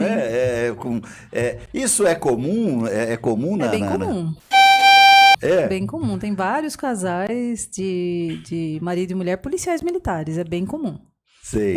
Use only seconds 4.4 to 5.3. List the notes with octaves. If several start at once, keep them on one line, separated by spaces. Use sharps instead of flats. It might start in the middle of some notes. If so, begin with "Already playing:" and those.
G5
G5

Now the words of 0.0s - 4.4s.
né? É, com, é, isso é comum? É, é comum na É bem na- na- comum.